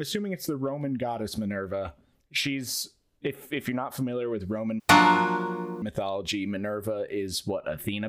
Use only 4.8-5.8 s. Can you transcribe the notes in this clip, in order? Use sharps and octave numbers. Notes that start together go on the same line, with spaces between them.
F3 F#3 A#3 D4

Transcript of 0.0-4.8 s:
assuming it's the Roman goddess Minerva. She's if if you're not familiar with Roman